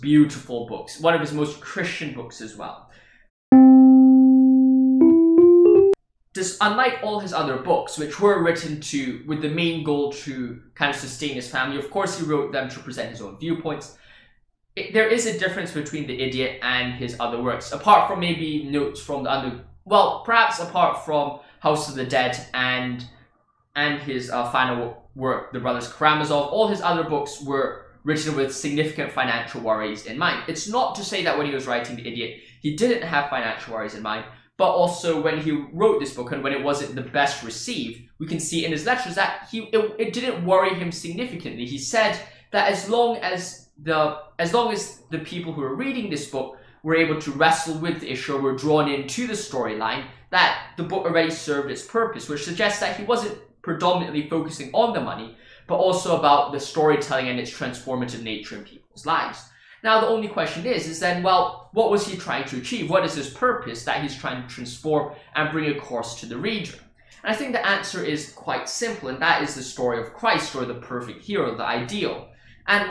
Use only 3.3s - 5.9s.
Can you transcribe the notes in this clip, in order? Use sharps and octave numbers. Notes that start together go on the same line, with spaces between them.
C4
E4
F4
G#4
G4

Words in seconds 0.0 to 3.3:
beautiful books, one of his most Christian books as well